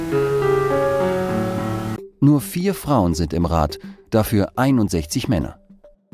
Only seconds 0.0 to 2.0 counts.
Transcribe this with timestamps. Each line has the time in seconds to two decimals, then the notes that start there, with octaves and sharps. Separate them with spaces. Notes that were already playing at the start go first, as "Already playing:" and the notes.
Already playing: E3
0.12 C#3
0.42 G4
0.70 C#4
1.00 F#3
1.29 A2
1.58 A2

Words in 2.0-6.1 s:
Nur vier Frauen sind im Rat, dafür 61 Männer.